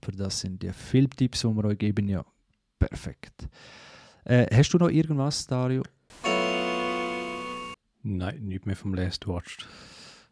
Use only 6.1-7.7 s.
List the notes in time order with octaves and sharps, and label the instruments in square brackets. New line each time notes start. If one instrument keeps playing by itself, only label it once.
[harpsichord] F#3 A3 E4 [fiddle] B3 [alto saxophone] F4 [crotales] C#6 C#7 F7